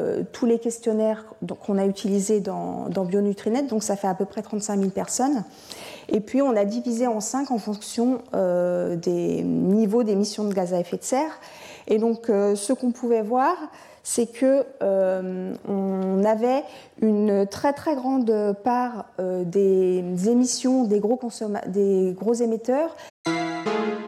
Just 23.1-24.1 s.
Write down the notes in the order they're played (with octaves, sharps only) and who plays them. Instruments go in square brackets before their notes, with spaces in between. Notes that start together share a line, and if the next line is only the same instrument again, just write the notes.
[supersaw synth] E3 E4 F5 B6 C7
G#3 A3 F4 G#4